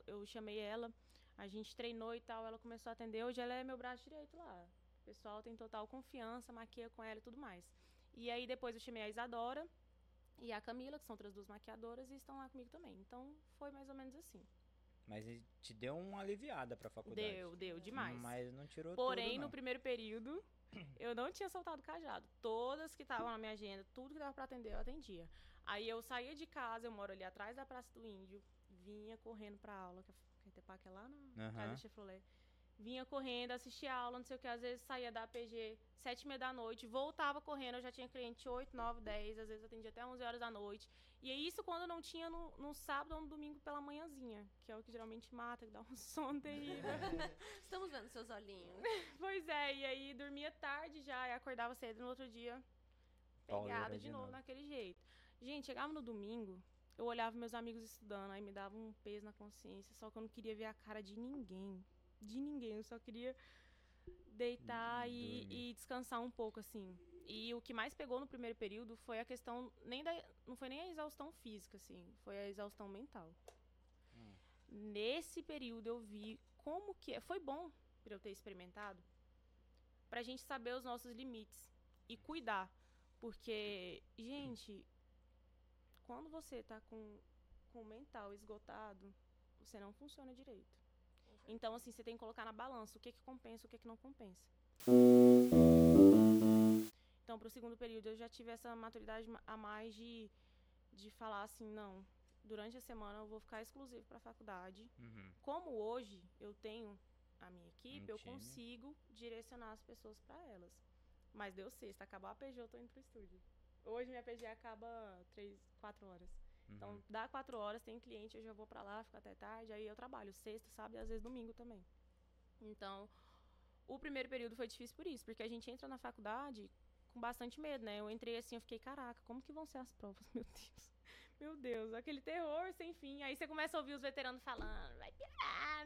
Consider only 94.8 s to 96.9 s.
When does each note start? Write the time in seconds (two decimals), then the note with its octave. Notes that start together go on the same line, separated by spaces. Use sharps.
94.87 B2
95.52 E2
95.94 G2
96.12 A2
96.41 A2